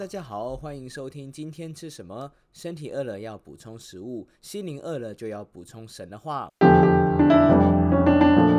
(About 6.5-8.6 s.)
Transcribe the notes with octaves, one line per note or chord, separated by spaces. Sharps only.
F1 E2 D3 F3 G4
G4
D4
E4
D4
F1 F2 E3 G3
C#4
D4
D4
A#2 F3 A3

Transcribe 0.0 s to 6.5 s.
大家好，欢迎收听今天吃什么。身体饿了要补充食物，心灵饿了就要补充神的话。